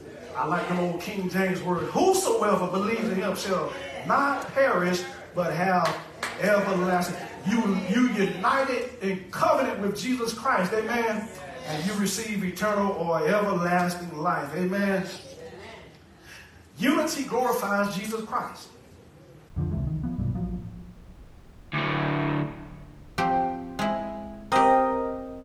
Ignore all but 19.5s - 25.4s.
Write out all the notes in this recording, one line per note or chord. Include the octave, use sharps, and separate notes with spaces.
F2 D3 E3 F3
C#2 C3 E3 G#3
D#3
F3 B3
B1 G2 A#2
A1 F3 F#3
D2 A2
F3 C4 G4
G#3 E4
C4 G4 A#4 D#5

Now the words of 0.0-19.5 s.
I like the old King James word, whosoever believes in him shall not perish, but have everlasting. You, you united in covenant with Jesus Christ, amen. and you receive eternal or everlasting life. Amen. Unity glorifies Jesus Christ.